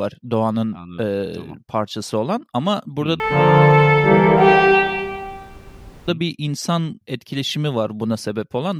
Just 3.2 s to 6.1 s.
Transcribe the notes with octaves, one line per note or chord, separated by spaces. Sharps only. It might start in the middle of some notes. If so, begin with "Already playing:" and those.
Already playing: A4
D3 F3 A#3
E3 G3 A#3
G4